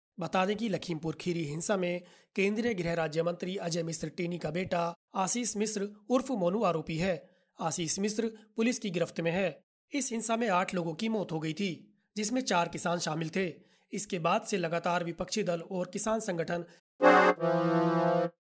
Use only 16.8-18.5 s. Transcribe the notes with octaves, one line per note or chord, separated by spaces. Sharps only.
F#3 C4 D4 F#4 G#4 C5
E3 F3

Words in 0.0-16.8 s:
बता दें कि लखीमपुर खीरी हिंसा में केंद्रीय गृह राज्य मंत्री अजय मिश्र टेनी का बेटा आशीष मिश्र उर्फ़ मोनू आरोपी है। आशीष मिश्र पुलिस की गिरफ्त में है। इस हिंसा में आठ लोगों की मौत हो गई थी, जिसमें चार किसान शामिल थे। इसके बाद से लगातार विपक्षी दल और किसान संगठन